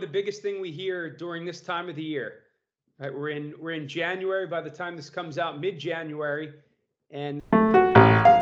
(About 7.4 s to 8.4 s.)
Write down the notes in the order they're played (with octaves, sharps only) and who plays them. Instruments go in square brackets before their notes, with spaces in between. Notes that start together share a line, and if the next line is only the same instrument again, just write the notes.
[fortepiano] A3
F#4
A1
F5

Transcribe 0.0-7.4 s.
the biggest thing we hear during this time of the year. Right? We're in we're in January by the time this comes out, mid-January, and